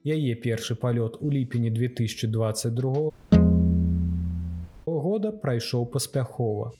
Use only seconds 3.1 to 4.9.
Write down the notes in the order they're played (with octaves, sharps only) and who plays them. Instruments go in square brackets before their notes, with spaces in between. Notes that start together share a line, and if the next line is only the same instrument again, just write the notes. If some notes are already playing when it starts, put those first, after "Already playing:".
[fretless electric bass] E2 F3 G#3